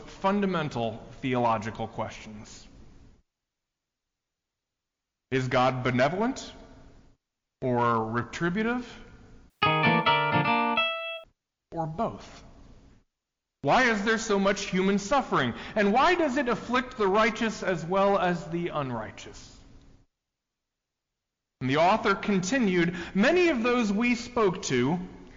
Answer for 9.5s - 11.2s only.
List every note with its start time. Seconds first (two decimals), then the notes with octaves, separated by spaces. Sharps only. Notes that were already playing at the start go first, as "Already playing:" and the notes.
9.63 D#3 G#4
9.83 E3 A3 A#3 D4 D5
10.06 D3 A#4 D5 E5
10.32 D3 F3 A#3 D4
10.45 A#3 D4
10.77 E5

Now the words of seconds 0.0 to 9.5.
fundamental theological questions. Is God benevolent or retributive